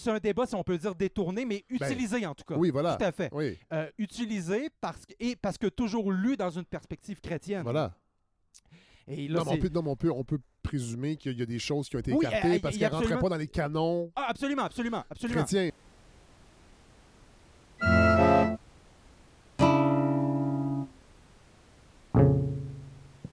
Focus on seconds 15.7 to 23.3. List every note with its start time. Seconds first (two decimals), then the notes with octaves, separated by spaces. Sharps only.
17.81 F2 A2 E5 F6
18.17 C#3 F3
19.59 C#3 D4 E4
22.15 A#1 F2 C#3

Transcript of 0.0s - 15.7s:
C'est un débat, si on peut dire détourné, mais utilisé en tout cas. Oui, voilà. Tout à fait. Oui, Euh, utilisé parce que, et parce que toujours lu dans une perspective chrétienne. voilà. Et là, Non, mais on peut, non, mais on peut, on peut présumer qu'il y a des choses qui ont été Oui, écartées euh, parce a qu'elles rentraient absolument- pas dans les canons Ah, absolument, absolument, absolument.